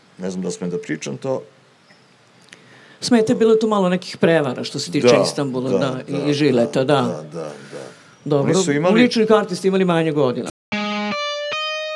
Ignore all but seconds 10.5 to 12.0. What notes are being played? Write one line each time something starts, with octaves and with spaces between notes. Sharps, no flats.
G#3
D5
D#5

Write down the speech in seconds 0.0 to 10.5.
ne znam da smem da pričam to, Smete, je bilo tu malo nekih prevara što se tiče Da, Istanbula da, da, da, i Žileta, da. Da, da, da. Dobro, Oni su u imali- ličnoj karti ste imali manje godina.